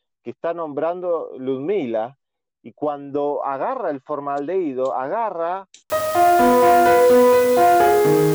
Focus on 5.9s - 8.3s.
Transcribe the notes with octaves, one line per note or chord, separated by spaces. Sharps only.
D#5
F4
B3
F4
B4
B3
B4
F4
G#4
D#3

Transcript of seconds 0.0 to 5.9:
que está nombrando Ludmila, y cuando agarra el formaldehído, agarra